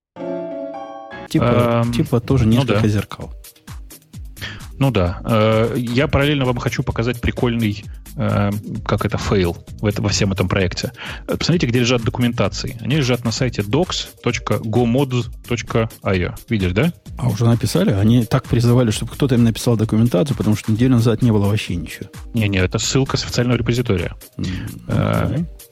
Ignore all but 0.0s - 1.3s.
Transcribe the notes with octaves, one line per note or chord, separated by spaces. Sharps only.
F3 C#4 D4 E4
C#4
C#5 G5
B1 G#5 G#6 C7 C#7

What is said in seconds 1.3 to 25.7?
типа, эм, типа тоже ну несколько ну да. зеркал. Ну да. Э, я параллельно вам хочу показать прикольный, э, как это, fail в это, во всем этом проекте. Посмотрите, где лежат документации. Они лежат на сайте docs.gomods.io. Видишь, да? А уже написали? Они так призывали, чтобы кто-то им написал документацию, потому что неделю назад не было вообще ничего. Не-не, это ссылка с официального репозитория. Mm-hmm.